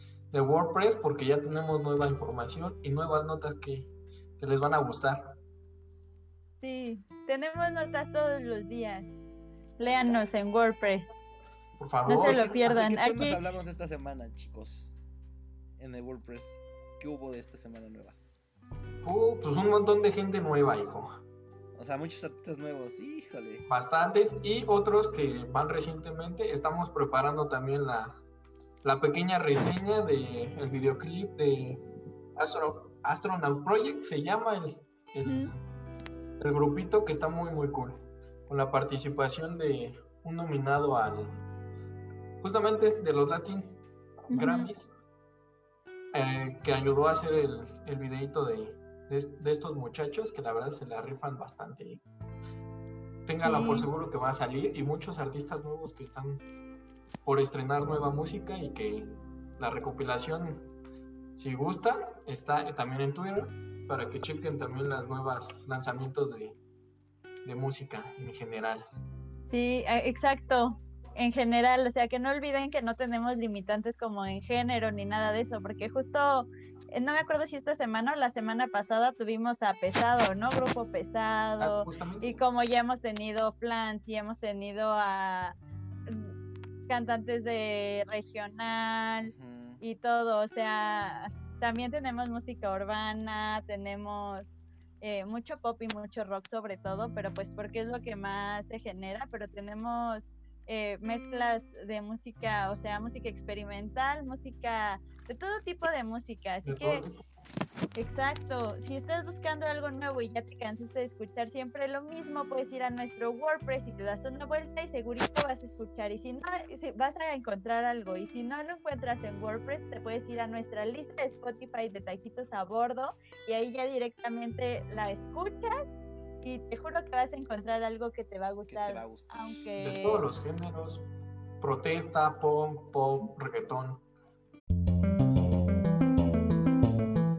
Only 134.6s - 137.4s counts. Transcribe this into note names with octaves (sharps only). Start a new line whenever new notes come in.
F2
F2
G3
C3
F2
F2
G3
E3
C4
E2
A3
E3
C4
A2
A3
E3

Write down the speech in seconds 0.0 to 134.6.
de WordPress porque ya tenemos nueva información y nuevas notas que, que les van a gustar. Sí, tenemos notas todos los días. Léanos en WordPress. Por No favor. se lo ¿De qué- pierdan. ¿De qué temas Aquí- hablamos esta semana, chicos? En el WordPress. ¿Qué hubo de esta semana nueva? Uh, pues un montón de gente nueva, hijo. O sea, muchos artistas nuevos, híjole. Bastantes y otros que van recientemente. Estamos preparando también la, la pequeña reseña del el videoclip de Astro, Astronaut Project. Se llama el, el, el grupito que está muy muy cool. Con la participación de un nominado al justamente de los Latin. Grammys eh, que ayudó a hacer el, el videito de, de, de estos muchachos que la verdad se la rifan bastante. Téngala por Sí. seguro que va a salir y muchos artistas nuevos que están por estrenar nueva música y que la recopilación, si gusta, está también en Twitter para que chequen también las nuevas lanzamientos de, de música en general. Sí, eh, exacto. En general, o sea, que no olviden que no tenemos limitantes como en género ni nada de eso, porque justo, eh, no me acuerdo si esta semana o la semana pasada tuvimos a Pesado, ¿no? Grupo Ah, Pesado. justamente. Y como ya hemos tenido plans y hemos tenido a mm, cantantes de regional y todo, o sea, también tenemos música urbana, tenemos eh, mucho pop y mucho rock sobre todo, pero pues porque es lo que más se genera, pero tenemos eh, mezclas de música, o sea, música experimental, música, de todo tipo de música, así que... Exacto, si estás buscando algo nuevo y ya te cansaste de escuchar siempre lo mismo, puedes ir a nuestro WordPress y te das una vuelta y segurito vas a escuchar y si no, vas a encontrar algo y si no lo encuentras en WordPress, te puedes ir a nuestra lista de Spotify de Taquitos a Bordo y ahí ya directamente la escuchas y te juro que vas a encontrar algo que te va a gustar, aunque... De todos los géneros, protesta, punk, pop, reggaetón,